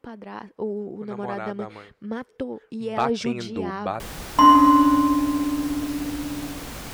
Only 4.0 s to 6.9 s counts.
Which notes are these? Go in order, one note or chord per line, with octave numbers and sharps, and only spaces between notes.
C#4 D4 C6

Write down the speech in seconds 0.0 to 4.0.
padrasto, o, o O namorado, da mãe, da mãe. matou. E ela Batendo, judiava.